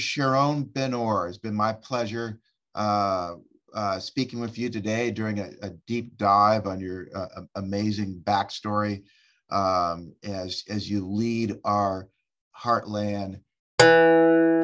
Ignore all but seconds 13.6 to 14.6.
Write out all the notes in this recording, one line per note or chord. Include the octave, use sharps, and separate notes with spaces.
E3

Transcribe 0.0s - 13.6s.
Sharon Ben-Or, it's been my pleasure uh, uh, speaking with you today during a, a deep dive on your uh, amazing backstory um, as, as you lead our Heartland